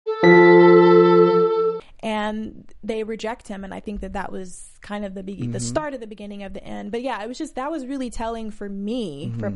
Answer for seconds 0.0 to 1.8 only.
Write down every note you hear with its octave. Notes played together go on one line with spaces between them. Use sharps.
A4
F3 B6